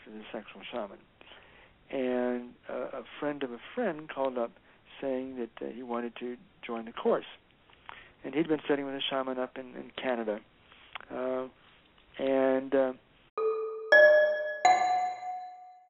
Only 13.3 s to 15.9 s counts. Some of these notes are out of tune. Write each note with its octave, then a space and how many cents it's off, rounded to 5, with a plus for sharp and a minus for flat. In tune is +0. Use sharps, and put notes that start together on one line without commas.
A4 +0
D#5 -45
F#5 -20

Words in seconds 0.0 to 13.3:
of the Sexual Shaman, and uh, a friend of a friend called up saying that uh, he wanted to join the course, and he'd been studying with a shaman up in, in Canada, uh, and uh,